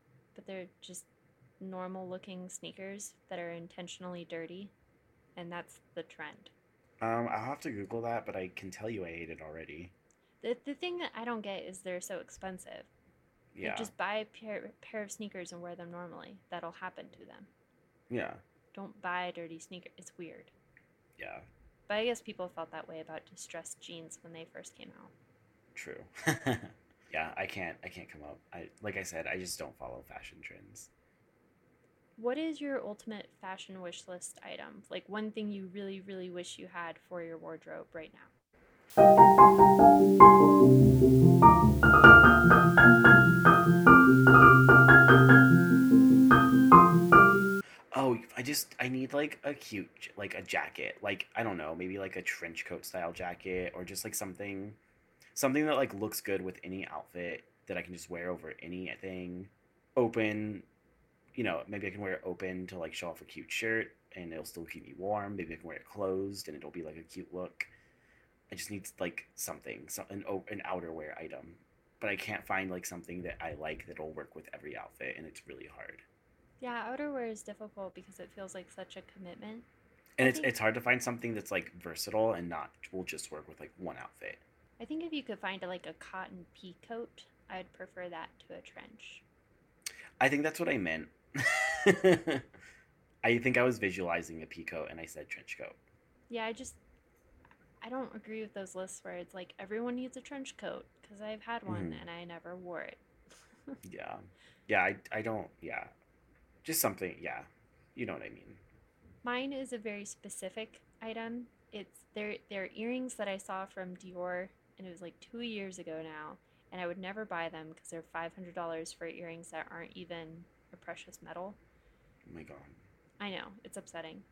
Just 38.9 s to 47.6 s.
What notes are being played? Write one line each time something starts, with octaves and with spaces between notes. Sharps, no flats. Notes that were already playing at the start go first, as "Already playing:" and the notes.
G3 D#5 G5
G3 G5 A#5
G3 G#5 C6
G3 G5 A#5
D4 F5 G#5
G3
G3 G#5 C6
D4
C3
D2
C3
F3
D2 A#5 D6
D2
D2 F6
D#6
D2 D6 F6
A#2 D#6 G6
F3
D#6 G6
F3
F6 G#6
A#2
C2 F6 G#6
F3
F3 D#6 G6
F3
C4 D6 F6
C3
C3 F6
D#6
D6 F6
C3
C3 D6 F6
C3 F6 G#6
C3 D#6 G6
C4 F6 G#6
F3
C4
C4
C4
C4 D#6 G6
C4
F3 C6 D#6
F3
G3 D6 F6
G3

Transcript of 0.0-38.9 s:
but they're just normal looking sneakers that are intentionally dirty, and that's the trend. um, I'll have to Google that, but I can tell you I ate it already. The, the thing that I don't get is they're so expensive. Like, Yeah. just buy a pair, pair of sneakers and wear them normally. That'll happen to them. Yeah. Don't buy a dirty sneakers. It's weird. Yeah. But I guess people felt that way about distressed jeans when they first came out. True. yeah, I can't I can't come up. I like I said, I just don't follow fashion trends. What is your ultimate fashion wish list item? Like one thing you really, really wish you had for your wardrobe right now?